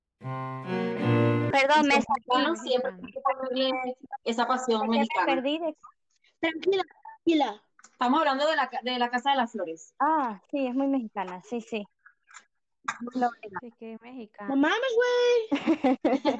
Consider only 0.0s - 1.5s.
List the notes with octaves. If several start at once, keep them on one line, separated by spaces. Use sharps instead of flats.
C3
F#3 A#3
A#2 B3 D4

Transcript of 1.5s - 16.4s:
perdón, me siempre tienen que ponerle esa pasión ¿Por qué me mexicana. perdí de- Tranquila, tranquila. Estamos hablando de la, de la Casa de las Flores. Ah, sí, es muy mexicana, sí, sí. No, Así que No mexicana. mames, güey.